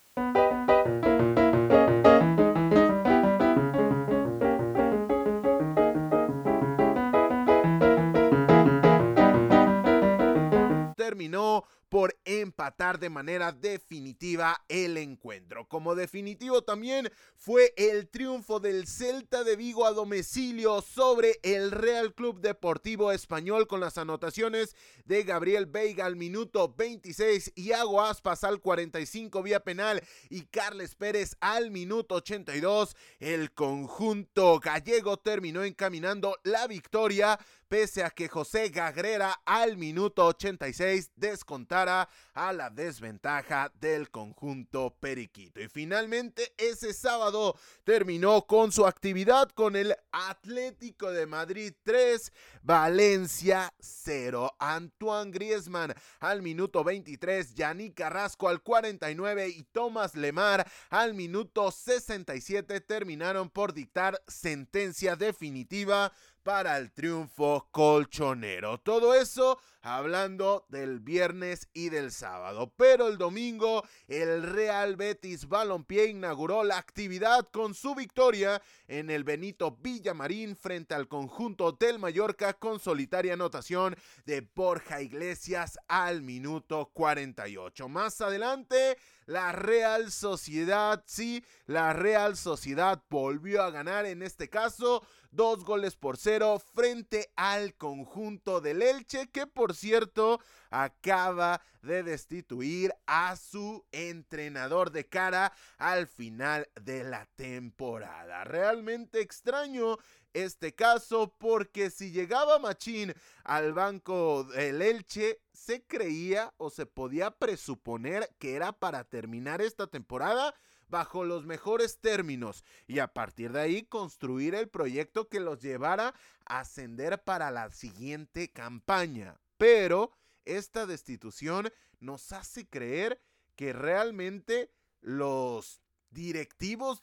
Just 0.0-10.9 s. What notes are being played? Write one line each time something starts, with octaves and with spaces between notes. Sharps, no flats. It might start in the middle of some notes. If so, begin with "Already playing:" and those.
B3
G4 B4 D#5
B3
G4 B4 D#5
A#2
A#3 E4
A#2
A#3 E4
A#2
A#3 C#4 G#4 D#5
A#2
A#3 C#4 G#4 D#5
E3
G#3 D#4
E3
G#3 D#4
G3
B3 E4 G4
G3
B3 E4 G4
C#3
G#3 C#4
C#3
G#3 C#4
A#2
A#3 C#4 G4
A#2
A#3 C#4 G4
G#3
C#4 G#4 C#5
G#3
C#4 G#4 C#5
D#3
A#3 D#4 G#4 D#5
D#3
A#3 D#4 G#4 D#5
C#3
G#3 C#4 E4 G4
C#3
G#3 C#4 E4 G4
B3
E4 G#4 B4 D#5
B3
E4 G#4 B4 D#5
E3
A#3 E4 A#4
E3
A#3 E4 A#4
C#3
E3 A#3 E4 G#4
C#3
E3 A#3 E4 G#4
A#2
G3 B3 D#4 G4
A#2
G3 B3 D#4 G4
G3
B3 E4 A#4
G3
B3 E4 A#4
D#3
G#3 B3
D#3